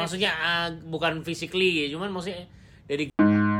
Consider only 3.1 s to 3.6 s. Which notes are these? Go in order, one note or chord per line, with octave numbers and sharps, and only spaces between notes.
G#2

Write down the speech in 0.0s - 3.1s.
maksudnya ah, bukan physically cuman maksudnya dari